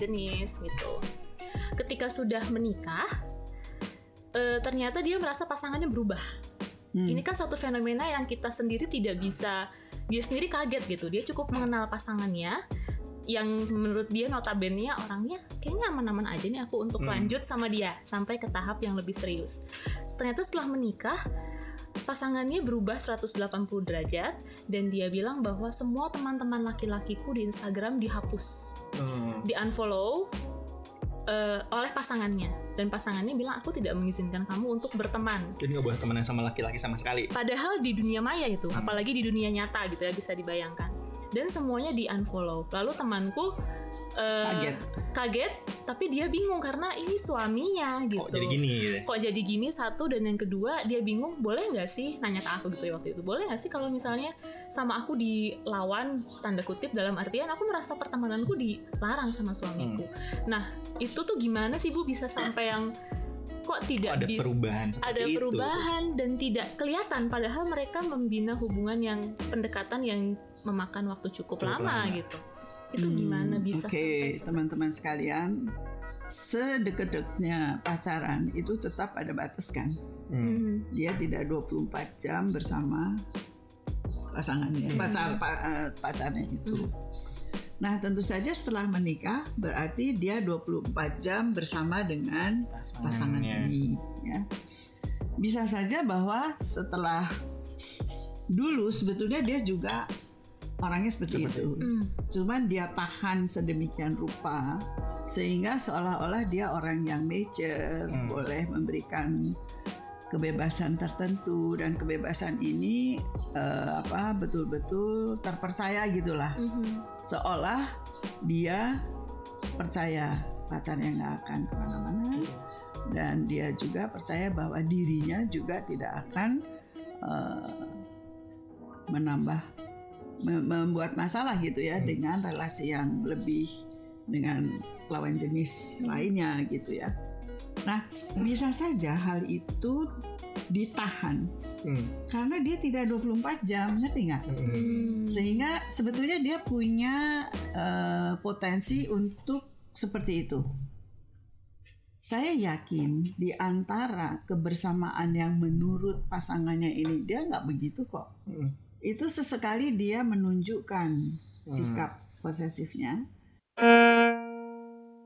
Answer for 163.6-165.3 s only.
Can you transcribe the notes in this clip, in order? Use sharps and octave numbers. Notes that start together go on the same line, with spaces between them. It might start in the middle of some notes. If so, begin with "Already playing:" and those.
A#3